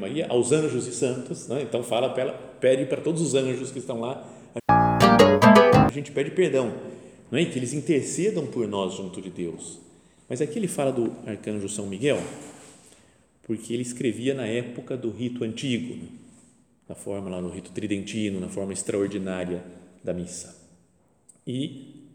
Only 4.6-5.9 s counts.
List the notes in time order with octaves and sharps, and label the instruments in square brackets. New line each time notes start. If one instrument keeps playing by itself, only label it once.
[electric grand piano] A#1 G#5 D6
[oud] G3 A#3 G4
[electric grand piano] G2 [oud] G#4 A#4 C#5
[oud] G#3 A#3 C5 [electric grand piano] E5 A5 B5
[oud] B3 G4 G#4
[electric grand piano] G#1 D2 [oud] G3 C4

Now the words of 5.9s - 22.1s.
gente pede perdão, não é? que eles intercedam por nós junto de Deus. Mas aqui ele fala do arcanjo São Miguel, porque ele escrevia na época do rito antigo, né? na forma lá no rito tridentino, na forma extraordinária da missa. E